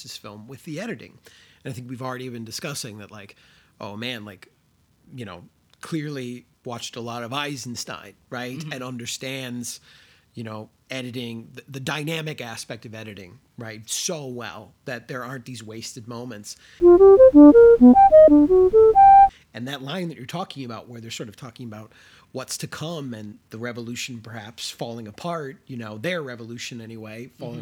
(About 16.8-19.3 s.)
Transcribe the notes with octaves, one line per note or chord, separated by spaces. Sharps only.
F4
G4
C5
D4
A#4
B3
G5
D#5
D4
F#4
A4
G5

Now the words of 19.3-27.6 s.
And that line that you're talking about, where they're sort of talking about what's to come and the revolution perhaps falling apart, you know, their revolution anyway, falling